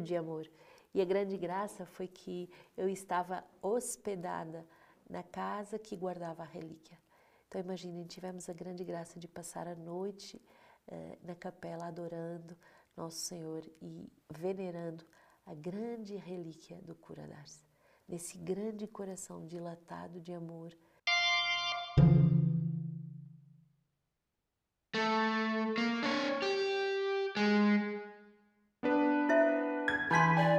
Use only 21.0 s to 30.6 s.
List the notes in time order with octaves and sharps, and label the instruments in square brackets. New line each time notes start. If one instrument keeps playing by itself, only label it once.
[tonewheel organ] F5 C6 D6
[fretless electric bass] C#3 E3 F3
[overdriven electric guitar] A3
A#3
D4 C#5
G4
G#3
[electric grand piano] B3 D4 B4
[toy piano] E4 C5 E5
[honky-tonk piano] G#6
[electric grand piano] E3 [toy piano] D#4 C6 [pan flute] G#5 [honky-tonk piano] B5 G6 B6
[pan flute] D5 [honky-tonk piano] G#5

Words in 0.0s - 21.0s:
de amor. E a grande graça foi que eu estava hospedada na casa que guardava a relíquia. Então imaginem, tivemos a grande graça de passar a noite eh, na capela adorando Nosso Senhor e venerando a grande relíquia do cura Darcy. Nesse grande coração dilatado de amor